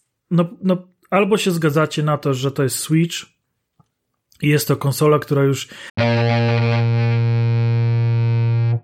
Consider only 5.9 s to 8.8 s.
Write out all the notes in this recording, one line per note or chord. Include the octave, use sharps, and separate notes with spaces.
A#2 D5